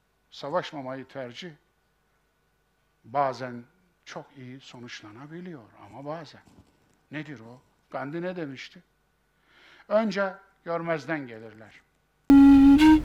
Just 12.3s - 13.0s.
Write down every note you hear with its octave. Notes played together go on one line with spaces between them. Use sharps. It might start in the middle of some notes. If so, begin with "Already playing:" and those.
Already playing: C#4
D#4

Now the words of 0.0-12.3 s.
Savaşmamayı tercih bazen çok iyi sonuçlanabiliyor ama bazen. Nedir o? Gandhi ne demişti? Önce görmezden gelirler.